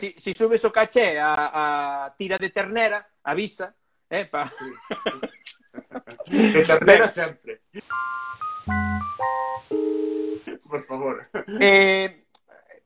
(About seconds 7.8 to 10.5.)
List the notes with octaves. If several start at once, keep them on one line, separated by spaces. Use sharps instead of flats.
C6 D6 F6
D#6
F2 G#3 F#5 C6 F#6 B6
D6
C5 G5 A#5 C6 A#6
D#4 G#4 A4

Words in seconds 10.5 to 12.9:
por favor. Eh,